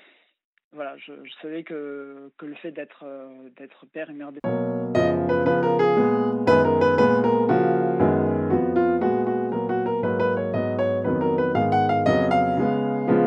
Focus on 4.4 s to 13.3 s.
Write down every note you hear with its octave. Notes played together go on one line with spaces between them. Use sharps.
B2 F#3 A#3 C#5
F#2 C#3 F3 B3 D#5
B4
C#3 F3 B3 B4
A#4
G#4
A#2 G#3 B3
F#2 D#3 G#3 B3 B4
A#4
B4
A#2 G#3 B3 B4
A#4
C#3 F3 A#3 F#4
F#2 D#3 G#3 B3
F2 F3 B3 F#4
F4
A#2 G#3 B3 F#4
F#4
A#2 F#3 B3 A#4
F#4
A#4
G#2 F#3 A#3 B4
B4
C#5
G#2 F#3 B3 D#5
C#5
F2 D#3 F#3 B3 B4
A#4
B4
G#2 D#3 G#3 B3 F5
F#5
F5
F2 C#3 F#3 B3 D#5
F5
C#3 G#3 B3
C#3 F3 G#3 B3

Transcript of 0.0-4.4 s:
voilà, je, je savais que que le fait d'être euh, d'être père et mère de